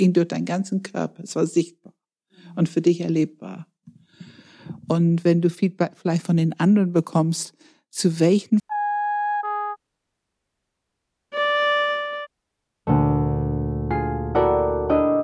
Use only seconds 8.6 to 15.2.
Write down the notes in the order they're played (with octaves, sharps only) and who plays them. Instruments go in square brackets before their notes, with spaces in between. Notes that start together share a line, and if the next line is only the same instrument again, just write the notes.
[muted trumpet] G#5
G#4
[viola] D5
[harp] D2 A#2 A3
F4 G#4 C7
E4 F#4 G4 A4 A#4 D5
D4 E4 G4 D5 D#5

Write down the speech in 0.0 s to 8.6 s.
ging durch deinen ganzen Körper, es war sichtbar und für dich erlebbar. Und wenn du Feedback vielleicht von den anderen bekommst, zu welchen